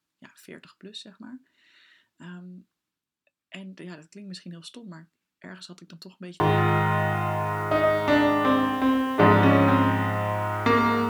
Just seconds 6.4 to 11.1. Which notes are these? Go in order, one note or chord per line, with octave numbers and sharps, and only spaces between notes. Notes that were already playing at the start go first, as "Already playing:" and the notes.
Already playing: G#2 D#3 G#3 F4
D#4
D4
C4
C4
G#2 F3 G#3 D4
C#4
C4
A#3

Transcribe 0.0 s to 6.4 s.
ja, 40 plus, zeg maar. Um, en ja, dat klinkt misschien heel stom, maar ergens had ik dan toch een beetje